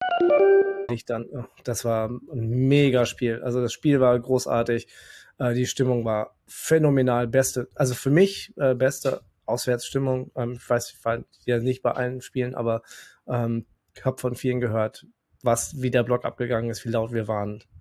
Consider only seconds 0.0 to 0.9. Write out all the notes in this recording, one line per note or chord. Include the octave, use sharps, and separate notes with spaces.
F#5
F5
F4
D5
G4